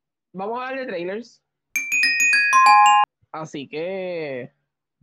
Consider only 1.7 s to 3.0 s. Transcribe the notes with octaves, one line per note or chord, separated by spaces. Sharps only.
D7
D#7
A#6
D#7
G#6
C6
G#5
F7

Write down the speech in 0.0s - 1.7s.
vamos a darle trailers.